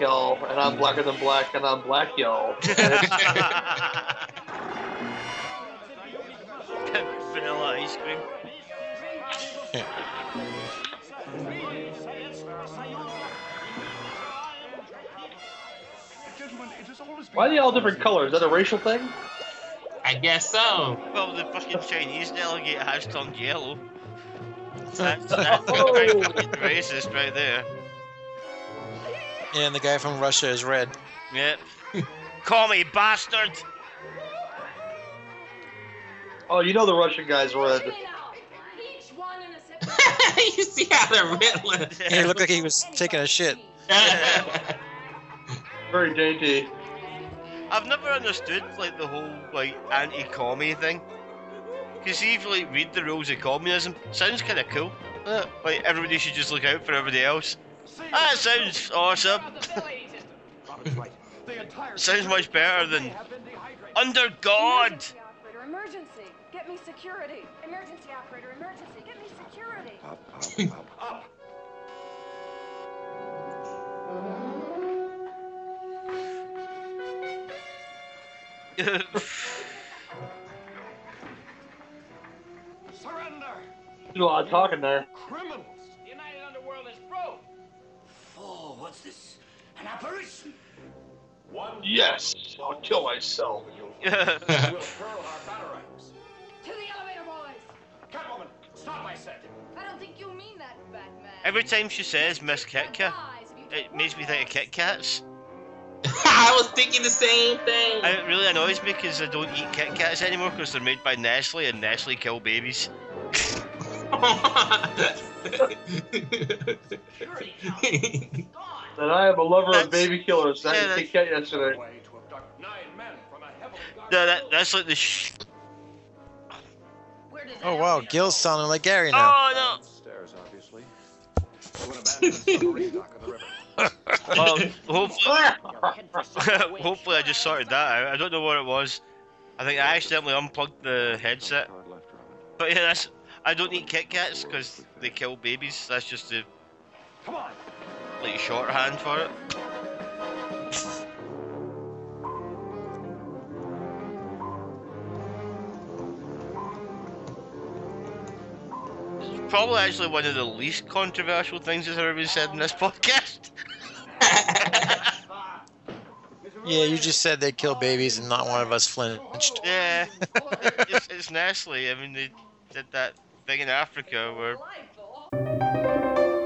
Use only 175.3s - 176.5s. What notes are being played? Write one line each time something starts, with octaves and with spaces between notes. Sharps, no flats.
C3 D5
D#5
C3
G5
C4 D#5
C5
D5
C4
C5
F4 D5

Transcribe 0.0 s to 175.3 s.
y'all. And I'm blacker than black, and I'm black, y'all. Vanilla ice cream. Gentlemen, it has always been Why are they all different colors? Is that a racial thing? I guess so. Well, the fucking Chinese delegate has turned yellow. That's, that's quite oh. fucking racist right there. And the guy from Russia is red. Yep. Call me bastard. Oh, you know the Russian guy's red. you see how they're Riddler. He looked like he was taking a shit. Very dainty. I've never understood like the whole like anti-commie thing. Cause if you like read the rules of communism, sounds kind of cool. Uh, like everybody should just look out for everybody else. That sounds awesome. sounds much better than under God. Security! Emergency operator, emergency! Get me security! Up, up, up, up! Surrender! There's a lot of talking there. Criminals! The United Underworld is broke. Oh, what's this? An apparition? One Yes, I'll kill myself. will hurl our batarangs. To the elevator, boys! Catwoman, stop, I said. I don't think you mean that, Batman. Every time she says Miss Kit Kat, it makes me think of Kit Kats. I was thinking the same thing. And it really annoys me because I don't eat Kit Kats anymore because they're made by Nestle and Nestle kill babies. And I am a lover of baby killers. I yeah, had to take yesterday. Way to abduct nine men from a heavily guarded No, that, that's like the sh. Oh wow, Gil's sounding like Gary now. Oh no. stairs, obviously. To an abandoned submarine dock on the river. no! Well, hopefully, hopefully I just sorted that out. I don't know what it was. I think I accidentally unplugged the headset. Card left, Robin. But yeah, that's. I don't eat Kit Kats because they kill babies. That's just the Come on! like shorthand for it. Probably actually one of the least controversial things that's ever been said in this podcast. Yeah, you just said they kill babies and not one of us flinched. Yeah, it's, it's Nestle. I mean, they did that thing in Africa where